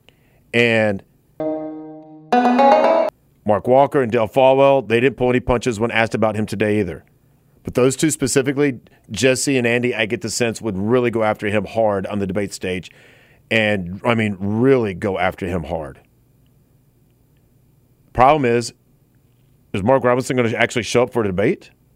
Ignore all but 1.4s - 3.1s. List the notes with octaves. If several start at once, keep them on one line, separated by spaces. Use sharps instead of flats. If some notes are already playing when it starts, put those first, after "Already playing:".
Already playing: D#3
B3
B3
C#4
D#4
E4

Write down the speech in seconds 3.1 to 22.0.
Mark Walker and Dale Folwell, they didn't pull any punches when asked about him today either. But those two specifically, Jesse and Andy, I get the sense would really go after him hard on the debate stage. And I mean, really go after him hard. Problem is, is Mark Robinson going to actually show up for a debate?